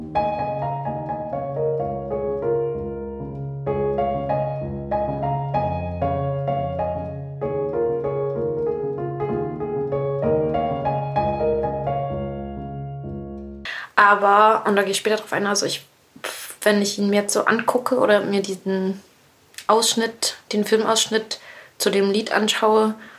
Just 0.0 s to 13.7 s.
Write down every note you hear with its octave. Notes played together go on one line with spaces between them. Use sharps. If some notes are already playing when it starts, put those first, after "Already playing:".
Already playing: D#2
D#5 G#5
C#3 D#5 G#5
F5 A#5
D#2 D#5 G#5
D#5 G#5
C#3 C#5 F5
A#4 D#5
C#2 C#5 F5
G#4 C#5
C#3
F4 A#4
C#2
C#3
C#2 G#4 C#5
C#5 F5
C#3
D#5 G#5
C#2
D#5 G#5
C#3
F5 A#5
F2 D#5 G#5
C#3 C#5 F5
F2 C#5 F5
D#5 G#5
C#3
D#2 G#4 C#5
F4 A#4
C#3
G#4 C#5
D#2 F4 A#4
A#4
G#4
C#3
F4
G#4
D#2 F4
G#4
C#3
G#4 C#5
D#2 A#4 D#5
C#5 F5
C#3
D#5 G#5
C#2 D#5 G#5
A#4 D#5
C#3 D#5 G#5
C#5 F5
C#2
C#3
C#2